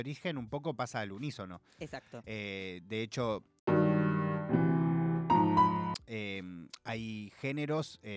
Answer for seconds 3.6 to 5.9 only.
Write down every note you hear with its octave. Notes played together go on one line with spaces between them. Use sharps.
G2 D#3 F#3
D2 C3 E3
G#2 F3 A#5
B5